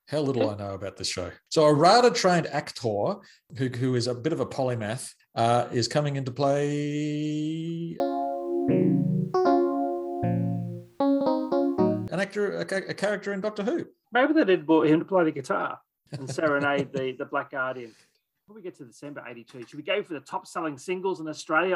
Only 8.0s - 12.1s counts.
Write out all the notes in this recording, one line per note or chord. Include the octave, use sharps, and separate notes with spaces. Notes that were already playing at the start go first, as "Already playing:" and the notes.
Already playing: C#4 F4
C3 D#3 F#3
F#4
C#4 F4
A#2 F3
C#4
C#4
C4 D#4
C#4 F4
A2 F#3 D#4 F#4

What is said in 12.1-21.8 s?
an actor, a, a character in Doctor Who. Maybe they did bought him to play the guitar and serenade the, the Black Guardian. Before we get to December 82, should we go for the top selling singles in Australia